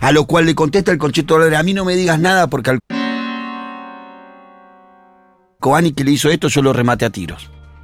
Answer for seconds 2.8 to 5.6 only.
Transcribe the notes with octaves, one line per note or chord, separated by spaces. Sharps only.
F#3 G3 A#3 C4 C#4 C6